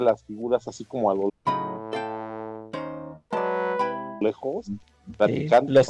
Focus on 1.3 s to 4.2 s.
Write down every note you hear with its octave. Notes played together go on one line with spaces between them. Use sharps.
A2 C#3 F#3 D#4 B5
A4 F5 G5
D#2 C#4 D#4 C5
F#3 G#3 B4 D5 A5
C3 E4 G5 B5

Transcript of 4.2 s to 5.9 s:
lejos, platicando. los